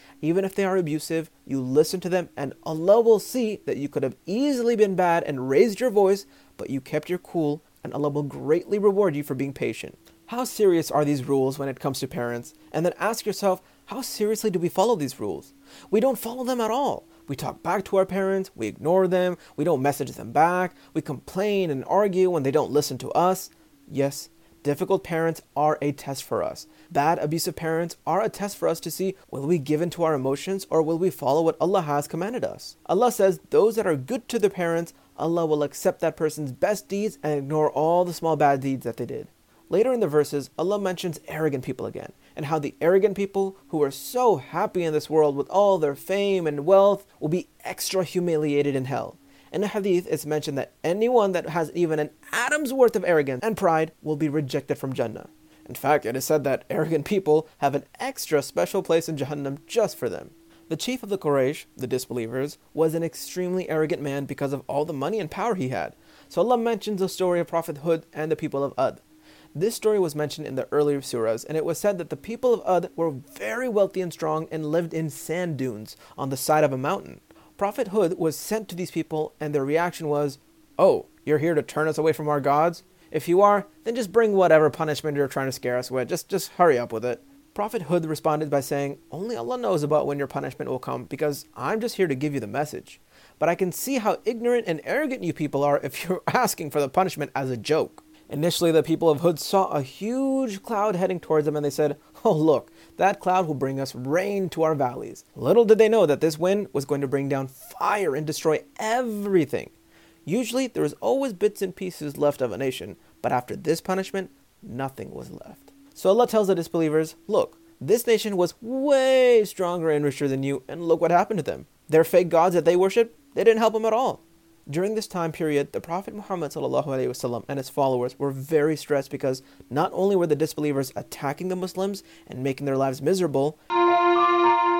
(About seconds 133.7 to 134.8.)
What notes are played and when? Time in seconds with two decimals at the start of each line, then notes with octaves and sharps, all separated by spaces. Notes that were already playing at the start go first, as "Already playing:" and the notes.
Already playing: F4 A#5
133.88 F5
134.16 D6
134.44 A#5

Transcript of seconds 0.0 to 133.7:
even if they are abusive, you listen to them, and Allah will see that you could have easily been bad and raised your voice, but you kept your cool, and Allah will greatly reward you for being patient. How serious are these rules when it comes to parents? And then ask yourself, how seriously do we follow these rules? We don't follow them at all. We talk back to our parents, we ignore them, we don't message them back, we complain and argue when they don't listen to us. Yes, difficult parents are a test for us. Bad, abusive parents are a test for us to see will we give in to our emotions or will we follow what Allah has commanded us. Allah says those that are good to their parents, Allah will accept that person's best deeds and ignore all the small bad deeds that they did. Later in the verses, Allah mentions arrogant people again, and how the arrogant people who are so happy in this world with all their fame and wealth will be extra humiliated in hell. In the hadith, it's mentioned that anyone that has even an atom's worth of arrogance and pride will be rejected from Jannah. In fact, it is said that arrogant people have an extra special place in Jahannam just for them. The chief of the Quraysh, the disbelievers, was an extremely arrogant man because of all the money and power he had. So Allah mentions the story of Prophet Hud and the people of Ad. This story was mentioned in the earlier surahs, and it was said that the people of Ad were very wealthy and strong and lived in sand dunes on the side of a mountain. Prophet Hud was sent to these people, and their reaction was, Oh, you're here to turn us away from our gods? If you are, then just bring whatever punishment you're trying to scare us with. Just, just hurry up with it. Prophet Hud responded by saying, Only Allah knows about when your punishment will come, because I'm just here to give you the message. But I can see how ignorant and arrogant you people are if you're asking for the punishment as a joke. Initially, the people of Hud saw a huge cloud heading towards them, and they said, Oh, look, that cloud will bring us rain to our valleys. Little did they know that this wind was going to bring down fire and destroy everything. Usually, there was always bits and pieces left of a nation, but after this punishment, nothing was left. So Allah tells the disbelievers, Look, this nation was way stronger and richer than you, and look what happened to them. Their fake gods that they worship, they didn't help them at all. During this time period, the Prophet Muhammad وسلم, and his followers were very stressed because not only were the disbelievers attacking the Muslims and making their lives miserable,